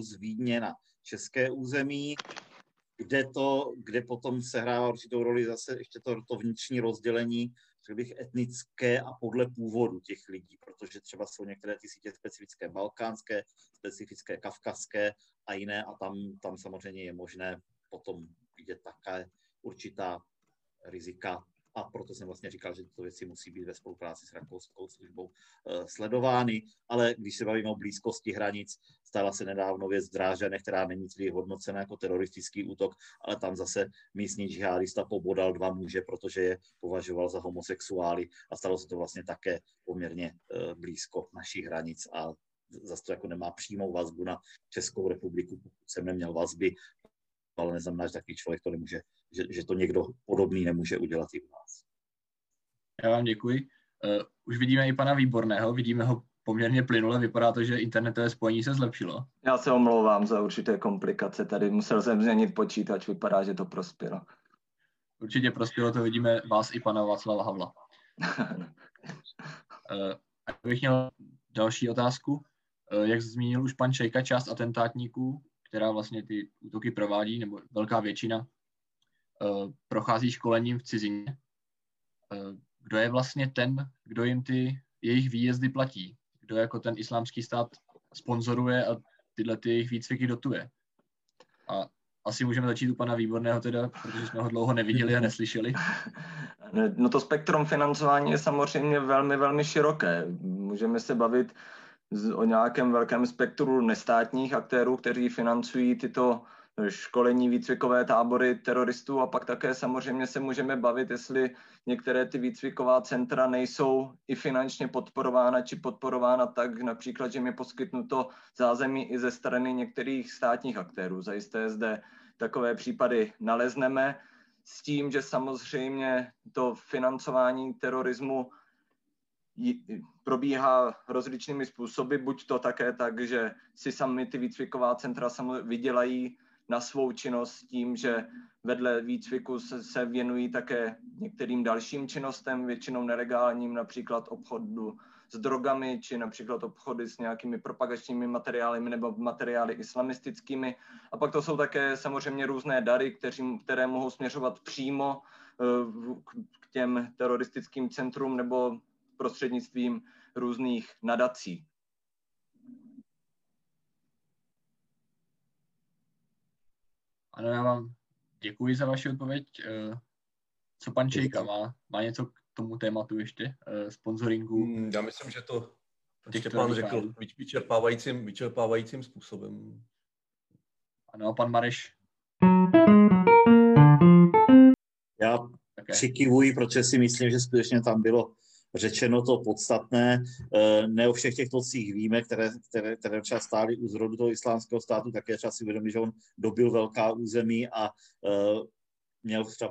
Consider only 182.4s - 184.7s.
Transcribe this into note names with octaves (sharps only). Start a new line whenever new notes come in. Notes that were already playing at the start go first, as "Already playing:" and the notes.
F#3
E4
G#3
F#3
A#4
A#3
D3
F3
A4
C4